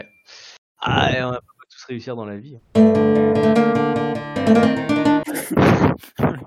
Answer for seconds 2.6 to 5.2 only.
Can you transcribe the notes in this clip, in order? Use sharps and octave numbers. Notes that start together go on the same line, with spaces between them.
G2 A3
D3
G2
D3
A3
D3 A#3
D3
D3
D3
G2 C4
A3
D#3 A#3
C4
D#3
D4
D#3
D4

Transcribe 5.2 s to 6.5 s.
hein.